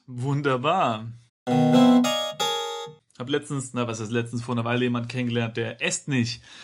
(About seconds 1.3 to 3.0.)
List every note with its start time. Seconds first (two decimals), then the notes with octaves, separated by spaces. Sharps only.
1.47 B2 D#3
1.73 B2 F3 C4 E4
2.04 D5 D#5 F5 G#5 A#5 C#6
2.40 G#4 A#4 C#5 G#5 A5